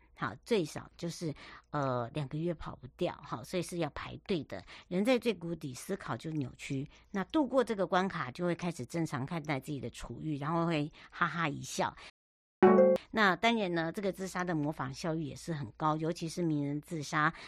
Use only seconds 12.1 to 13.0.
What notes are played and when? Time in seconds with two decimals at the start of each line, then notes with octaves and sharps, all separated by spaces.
12.63 G3 A3 F#4
12.78 C5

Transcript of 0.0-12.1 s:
好，最少就是呃两个月跑不掉，好，所以是要排队的。人在最谷底，思考就扭曲。那度过这个关卡，就会开始正常看待自己的处遇，然后会哈哈一笑。